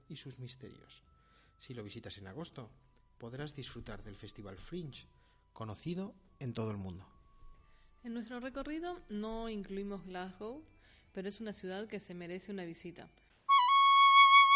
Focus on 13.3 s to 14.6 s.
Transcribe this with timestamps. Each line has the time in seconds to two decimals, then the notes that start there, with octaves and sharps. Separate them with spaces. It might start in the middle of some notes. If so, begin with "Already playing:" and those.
13.49 C#6
13.59 B5
13.68 C#6